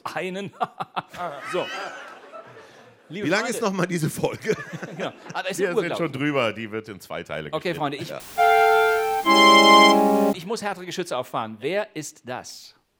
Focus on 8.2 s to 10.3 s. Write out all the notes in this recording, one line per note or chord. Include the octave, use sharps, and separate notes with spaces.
A4 F5 G5
G3 G#3 C#4 E4 C6